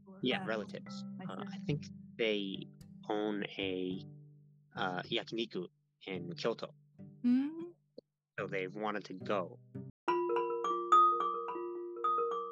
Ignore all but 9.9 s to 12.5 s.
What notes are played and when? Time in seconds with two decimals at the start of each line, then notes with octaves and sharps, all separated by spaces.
10.08 F4 B5
10.29 A#4
10.36 B5
10.50 A#4
10.64 D6
10.70 F4
10.92 F4 D#6
11.12 A#4
11.20 D6
11.34 A#4
11.48 B5
11.55 F4
11.75 F4
11.96 A#4
12.04 D#6
12.18 A#4
12.31 D6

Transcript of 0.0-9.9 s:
Yeah, Ah, relatives. I Uh. I think they own a uh, yakiniku in Kyoto, Mm, so they wanted to go